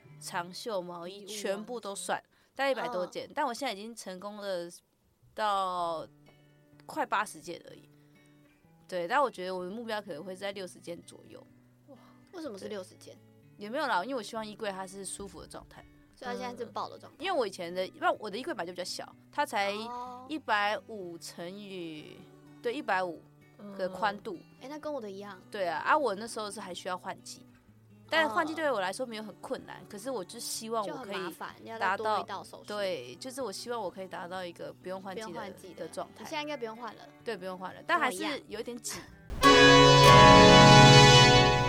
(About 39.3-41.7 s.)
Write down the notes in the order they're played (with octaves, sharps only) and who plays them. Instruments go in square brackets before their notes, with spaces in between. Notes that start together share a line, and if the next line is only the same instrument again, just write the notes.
[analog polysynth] C#3 [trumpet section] B3 F#4 B4 [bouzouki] C#5
[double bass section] B1 A2 [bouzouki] G#3 C#4 A4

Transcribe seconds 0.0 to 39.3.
长袖、毛衣全部都算，大概一百多件。但我现在已经成功了到。快八十件而已，对，但我觉得我的目标可能会在六十件左右。哇，为什么是六十件？也没有啦，因为我希望衣柜它是舒服的状态，所以它现在是爆的状态。因为我以前的，因为我的衣柜本来就比较小，它才一百五乘以对一百五的宽度。哎，那跟我的一样。对啊，啊，我那时候是还需要换季。但换季对我来说没有很困难，可是我就希望我可以达到，对，就是我希望我可以达到一个不用换季的状态。你现在应该不用换了，对，不用换了，但还是有一点挤。